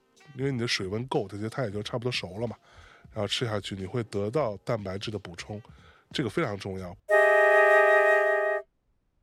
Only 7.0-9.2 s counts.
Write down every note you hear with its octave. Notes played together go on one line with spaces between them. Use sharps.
G4 G#4 D#5 E5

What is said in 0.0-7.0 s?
因为你的水温够，它就它也就差不多熟了嘛。然后吃下去，你会得到蛋白质的补充，这个非常重要。